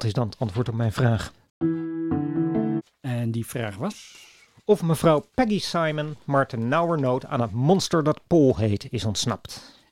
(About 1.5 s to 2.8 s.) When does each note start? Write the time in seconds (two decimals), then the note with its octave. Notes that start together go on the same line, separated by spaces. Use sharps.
1.61 E3
2.11 D3
2.36 E3
2.55 A3